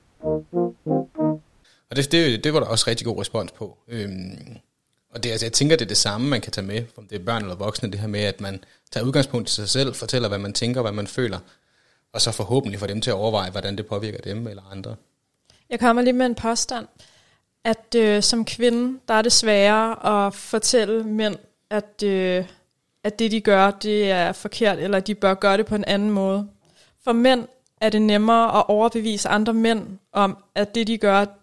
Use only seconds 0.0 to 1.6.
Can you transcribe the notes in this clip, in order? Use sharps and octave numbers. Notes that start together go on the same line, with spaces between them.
D#2 D#3 A#3 D#4
F3 A#3 F4
D#3 G3 C4 F4
D#3 A#3 D#4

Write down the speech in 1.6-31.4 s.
Og det, det, det var der også rigtig god respons på. Øhm, og det, altså, jeg tænker, det er det samme, man kan tage med, om det er børn eller voksne, det her med, at man tager udgangspunkt i sig selv, fortæller, hvad man tænker, hvad man føler, og så forhåbentlig får dem til at overveje, hvordan det påvirker dem eller andre. Jeg kommer lige med en påstand, at øh, som kvinde, der er det sværere at fortælle mænd, at, øh, at det de gør, det er forkert, eller de bør gøre det på en anden måde. For mænd er det nemmere at overbevise andre mænd om, at det de gør,